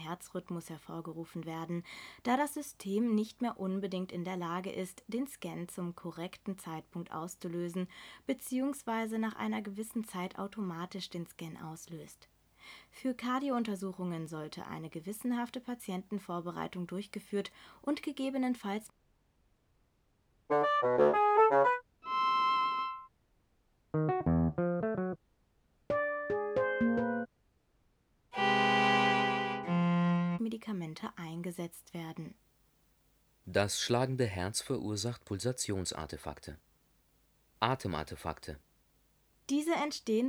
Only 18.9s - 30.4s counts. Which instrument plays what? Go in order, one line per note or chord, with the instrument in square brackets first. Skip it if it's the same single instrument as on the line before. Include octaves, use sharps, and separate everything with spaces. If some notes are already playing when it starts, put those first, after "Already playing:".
[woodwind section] D3
D5
B2
D2
G#4
A4
C#3
B4
[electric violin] C6 E6
[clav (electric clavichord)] D#3
F#4
E2
F3
A3
F#3
[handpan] D5
G#4
C5
A#3
B4
[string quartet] C3 G#3 G4 B4
F3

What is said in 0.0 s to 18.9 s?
Herzrhythmus hervorgerufen werden, da das System nicht mehr unbedingt in der Lage ist, den Scan zum korrekten Zeitpunkt auszulösen bzw. nach einer gewissen Zeit automatisch den Scan auslöst. Für Kardiountersuchungen sollte eine gewissenhafte Patientenvorbereitung durchgeführt und gegebenenfalls